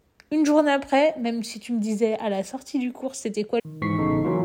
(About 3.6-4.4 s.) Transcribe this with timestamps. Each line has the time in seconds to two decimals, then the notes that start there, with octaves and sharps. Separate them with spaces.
3.65 D#3
3.82 G#2 E3 C#6 B6 C7
3.98 A1 A2 C#3 B3 D#4 A4
4.24 E3 F#3 A#3 F4